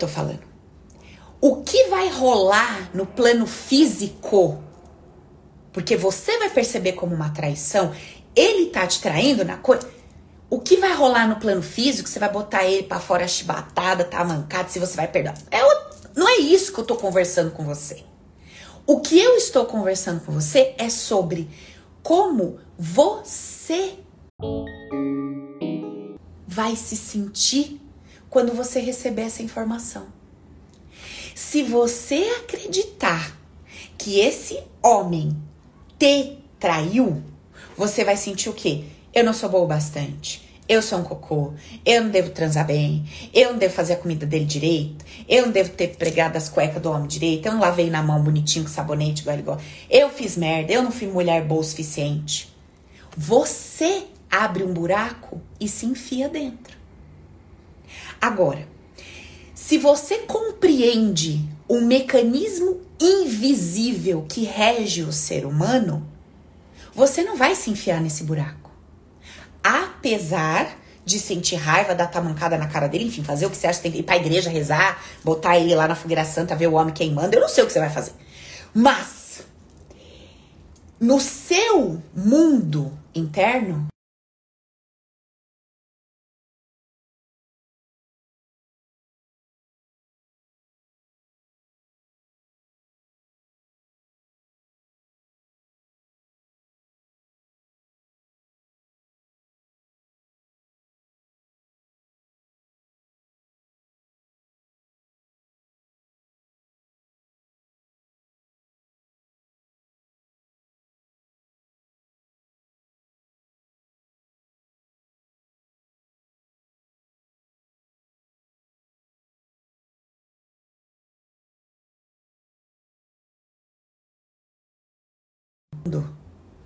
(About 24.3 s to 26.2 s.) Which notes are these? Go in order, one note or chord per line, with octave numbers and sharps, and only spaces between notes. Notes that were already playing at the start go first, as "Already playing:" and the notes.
G1 E2 A3 C#4
A#6
C#3 D4 G#4 D6
E3 G3 B3 D4 D#4
G#4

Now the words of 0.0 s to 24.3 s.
tô falando. O que vai rolar no plano físico? Porque você vai perceber como uma traição, ele tá te traindo na coisa. O que vai rolar no plano físico? Você vai botar ele para fora chibatada, tá mancado, se você vai perder. É o... Não é isso que eu tô conversando com você. O que eu estou conversando com você é sobre como você